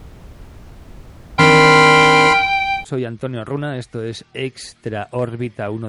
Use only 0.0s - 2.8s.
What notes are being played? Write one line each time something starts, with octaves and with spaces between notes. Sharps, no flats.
D#3 C4 D4 G5 B5 C6 F6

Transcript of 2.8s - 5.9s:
soy Antonio Runa. Esto es Extra Órbita, uno